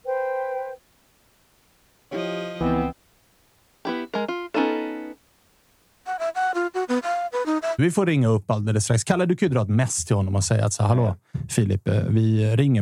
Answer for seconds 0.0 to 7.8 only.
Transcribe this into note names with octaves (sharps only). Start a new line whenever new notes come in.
B4 C5 G5
F3 E4 G4 C#5 D#5
C#2 E3 B3 C4
B3 E4 G4
G#3 A#4
F4
B3 C#4 D#4 F4 A4
F#5
E5
F#5
F4
F#4
B3
F5
B4
D#4
E5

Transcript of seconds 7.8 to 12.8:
Vi får ringa upp alldeles strax. Kalle, du kan ju dra ett mess till honom och säga att så, hallå Filip, eh, vi ringer.